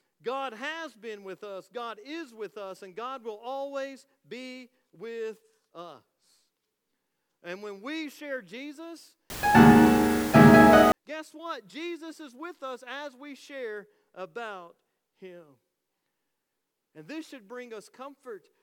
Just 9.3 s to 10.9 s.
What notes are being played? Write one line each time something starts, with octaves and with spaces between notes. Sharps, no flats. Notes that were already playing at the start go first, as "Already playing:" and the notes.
G#5
D#2 D#3 G#3 F#5 A5
D#2 D#3 G#3 E5 G#5
E5 G#5
D#5 F#5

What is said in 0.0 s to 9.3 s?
God has been with us, God is with us, and God will always be with us. And when we share Jesus,